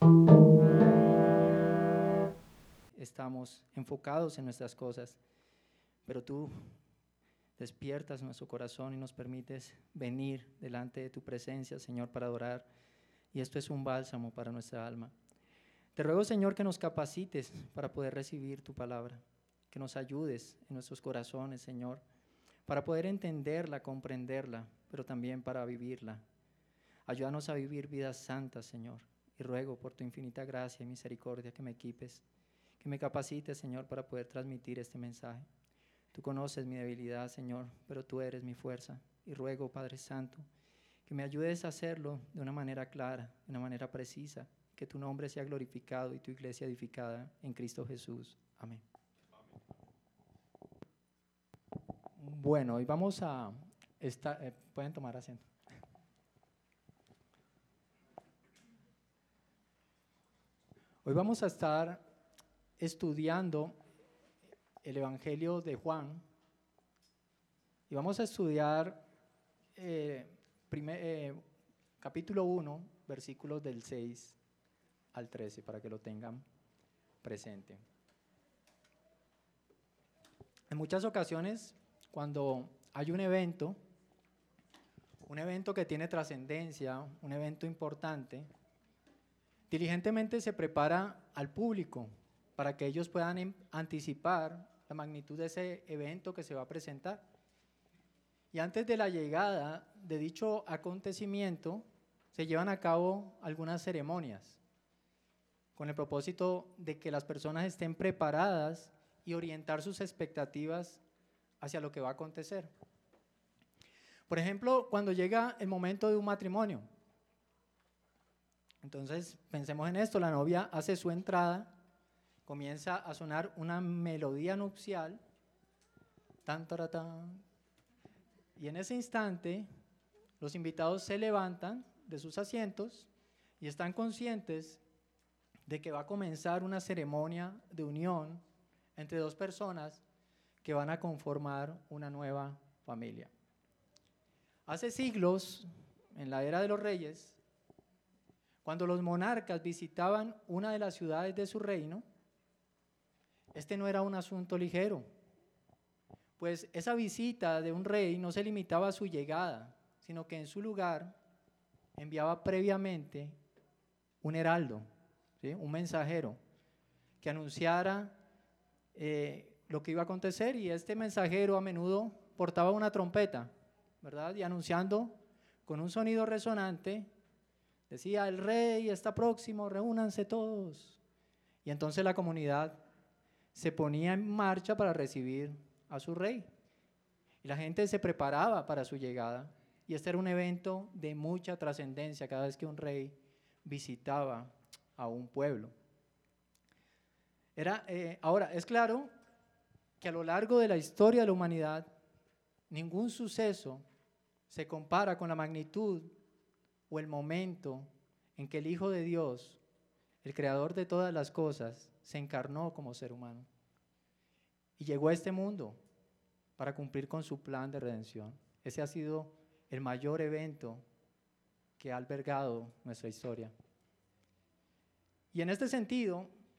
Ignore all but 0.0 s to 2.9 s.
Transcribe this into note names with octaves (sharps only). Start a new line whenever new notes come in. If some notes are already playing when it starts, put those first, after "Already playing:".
E3
D#3 G#3 A3
G2 E3
A3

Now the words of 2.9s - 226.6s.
estamos enfocados en nuestras cosas, pero tú despiertas nuestro corazón y nos permites venir delante de tu presencia, Señor, para adorar. Y esto es un bálsamo para nuestra alma. Te ruego, Señor, que nos capacites para poder recibir tu palabra, que nos ayudes en nuestros corazones, Señor, para poder entenderla, comprenderla, pero también para vivirla. Ayúdanos a vivir vidas santas, Señor, y ruego por tu infinita gracia y misericordia que me equipes, que me capacites, Señor, para poder transmitir este mensaje. Tú conoces mi debilidad, Señor, pero tú eres mi fuerza. Y ruego, Padre Santo, que me ayudes a hacerlo de una manera clara, de una manera precisa, que tu nombre sea glorificado y tu iglesia edificada en Cristo Jesús. Amén. Bueno, hoy vamos a... Esta, eh, pueden tomar asiento. Hoy vamos a estar estudiando el Evangelio de Juan y vamos a estudiar eh, eh, capítulo 1, versículos del 6 al 13, para que lo tengan presente. En muchas ocasiones, cuando hay un evento, un evento que tiene trascendencia, un evento importante, Diligentemente se prepara al público para que ellos puedan em, anticipar la magnitud de ese evento que se va a presentar. Y antes de la llegada de dicho acontecimiento, se llevan a cabo algunas ceremonias con el propósito de que las personas estén preparadas y orientar sus expectativas hacia lo que va a acontecer. Por ejemplo, cuando llega el momento de un matrimonio, entonces, pensemos en esto, la novia hace su entrada, comienza a sonar una melodía nupcial, tan, y en ese instante los invitados se levantan de sus asientos y están conscientes de que va a comenzar una ceremonia de unión entre dos personas que van a conformar una nueva familia. Hace siglos, en la era de los reyes, cuando los monarcas visitaban una de las ciudades de su reino, este no era un asunto ligero, pues esa visita de un rey no se limitaba a su llegada, sino que en su lugar enviaba previamente un heraldo, un mensajero, que anunciara eh, lo que iba a acontecer y este mensajero a menudo portaba una trompeta, ¿verdad? Y anunciando con un sonido resonante Decía, el rey está próximo, reúnanse todos. Y entonces la comunidad se ponía en marcha para recibir a su rey. Y la gente se preparaba para su llegada. Y este era un evento de mucha trascendencia cada vez que un rey visitaba a un pueblo. Era, eh, ahora, es claro que a lo largo de la historia de la humanidad, ningún suceso se compara con la magnitud o el momento en que el Hijo de Dios, el creador de todas las cosas, se encarnó como ser humano y llegó a este mundo para cumplir con su plan de redención. Ese ha sido el mayor evento que ha albergado nuestra historia. Y en este sentido,